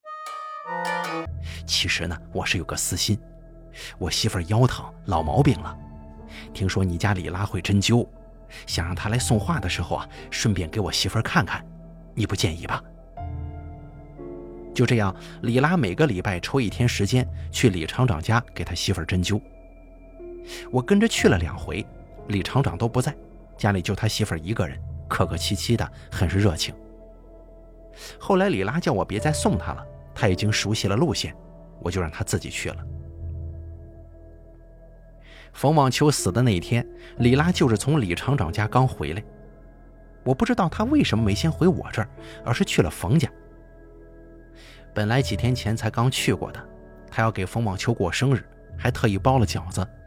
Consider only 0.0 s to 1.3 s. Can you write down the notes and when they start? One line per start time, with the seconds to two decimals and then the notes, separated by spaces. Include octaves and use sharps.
0.06 D#5
0.26 D5
0.66 F3 B4 A#5
0.85 F4 D5
1.04 E3 D#4 B4 C#5